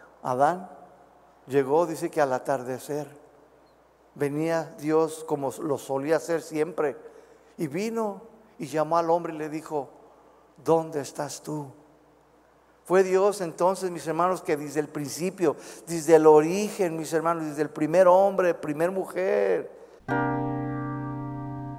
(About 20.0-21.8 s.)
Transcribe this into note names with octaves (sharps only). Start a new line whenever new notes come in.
C3 A#3 D4 G4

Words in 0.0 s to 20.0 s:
Adán? Llegó, dice que al atardecer venía Dios como lo solía hacer siempre y vino y llamó al hombre y le dijo, ¿dónde estás tú? Fue Dios entonces, mis hermanos, que desde el principio, desde el origen, mis hermanos, desde el primer hombre, primer mujer,